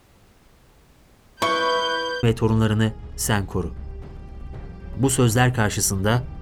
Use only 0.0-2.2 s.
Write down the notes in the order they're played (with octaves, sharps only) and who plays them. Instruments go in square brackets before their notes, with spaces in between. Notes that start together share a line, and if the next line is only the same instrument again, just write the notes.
[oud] E4 [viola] B4 [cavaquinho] C#6 [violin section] G6